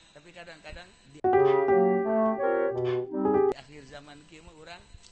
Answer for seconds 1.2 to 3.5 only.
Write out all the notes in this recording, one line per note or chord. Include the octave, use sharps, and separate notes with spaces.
F#4
C#3 G4
F#3 A#3 G4
A3
C4 F4 A#4 C#5
B2
G3 C4 D#4
G#4
G4